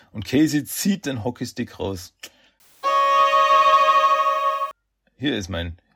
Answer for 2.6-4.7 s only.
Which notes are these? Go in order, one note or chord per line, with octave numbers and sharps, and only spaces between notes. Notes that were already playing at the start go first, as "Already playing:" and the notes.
C#5 D#5